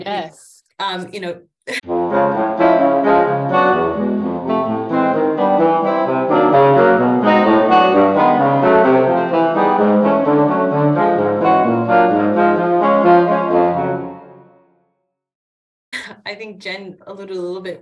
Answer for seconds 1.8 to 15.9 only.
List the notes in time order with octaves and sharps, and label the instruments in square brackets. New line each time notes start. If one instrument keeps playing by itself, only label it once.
[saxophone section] F2
C#3 F3 G#3 C#4
A2
F3 G#3 C#4 E4
C#3
F3 G#3
C#3
F#3 B3 D4 F#4
E2
B2 G#3
F2
C3 F3 A3
A2
E3 G#3 C4
D#3
G3 B3 D4
E3
G3 C4 E4
C3
D#3 F#3 A#3 D4
C#3
F#3 A#3
B2
G#3 C4 D#4 F#4
A2
F#3 B3 D4 F#4
G2
D#3 G#3 B3
C#3
F#3 A3
C3
F3 A3 C4
E3
G3 B3 D#4 G#4
G#2
E3 A3 C#4
D3
F#3 A3 C#4
D3
F3 G#3
G#2
E3 G#3 C#4 F#4
A#2
F#3 A#3 D4 F4
G#2
F3 G#3
F3
G#3 C#4
F3
G#3 C#4
F2
C#3 F#3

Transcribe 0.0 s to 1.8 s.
Yes um, you know